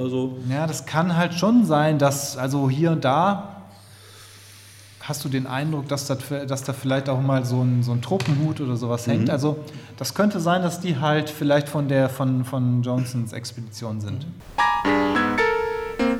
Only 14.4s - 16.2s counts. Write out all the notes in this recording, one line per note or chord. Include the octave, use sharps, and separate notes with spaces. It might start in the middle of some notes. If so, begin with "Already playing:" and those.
G#5 A#5 B5 D6 G#6 A#6
G2 D4 G#4 B6
G#2 B3 E6 G#6
A4 A#4 A6 C#7
A#3 C4